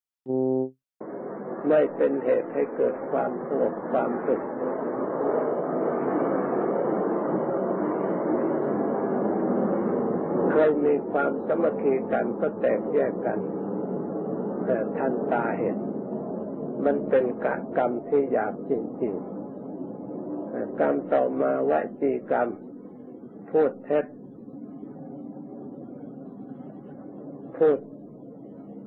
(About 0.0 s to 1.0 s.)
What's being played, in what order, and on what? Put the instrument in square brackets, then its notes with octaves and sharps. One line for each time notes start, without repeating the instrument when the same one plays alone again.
[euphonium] C3